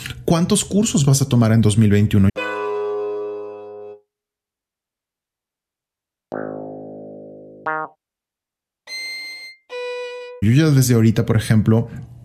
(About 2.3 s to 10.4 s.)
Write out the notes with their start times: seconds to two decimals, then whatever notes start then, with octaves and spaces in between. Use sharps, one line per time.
2.36 G#2 B4
6.32 G#1
7.66 D#3
8.88 C7
9.70 B4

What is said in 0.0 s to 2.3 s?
¿Cuántos cursos vas a tomar en 2021?